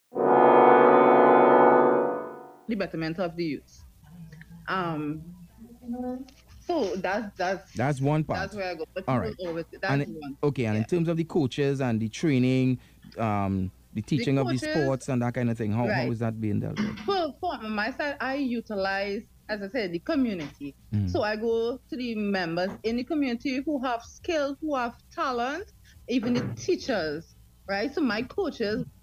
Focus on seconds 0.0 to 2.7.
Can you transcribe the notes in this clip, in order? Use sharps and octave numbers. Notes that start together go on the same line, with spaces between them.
C#2 F#2 D3 A#3 B3